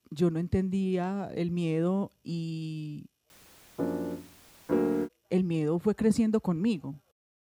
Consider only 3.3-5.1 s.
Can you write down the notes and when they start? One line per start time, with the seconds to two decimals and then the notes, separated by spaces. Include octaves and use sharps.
3.78 F#2 F3 A#3 D4
4.69 D2 D3 F#3 A#3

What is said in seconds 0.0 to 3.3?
yo no entendía el miedo y